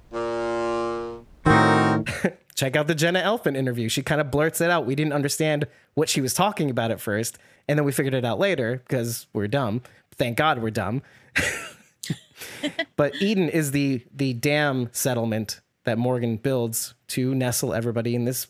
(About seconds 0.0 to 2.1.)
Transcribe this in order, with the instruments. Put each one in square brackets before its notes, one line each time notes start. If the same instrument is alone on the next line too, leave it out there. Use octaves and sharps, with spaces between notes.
[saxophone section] A#2
[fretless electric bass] A2 D#3 [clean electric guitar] C4 D#4 [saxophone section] F#4 A#4 C#5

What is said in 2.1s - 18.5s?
Check out the Jenna Elfman interview. She kind of blurts it out. We didn't understand what she was talking about at first. And then we figured it out later because we're dumb. Thank God we're dumb. but Eden is the the dam settlement that Morgan builds to nestle everybody in this